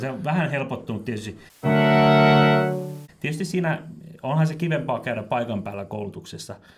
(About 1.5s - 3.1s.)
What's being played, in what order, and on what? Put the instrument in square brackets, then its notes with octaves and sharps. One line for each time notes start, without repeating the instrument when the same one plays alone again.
[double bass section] D3 [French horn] F#3 [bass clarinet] A3 [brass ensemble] A#4 E5 F#5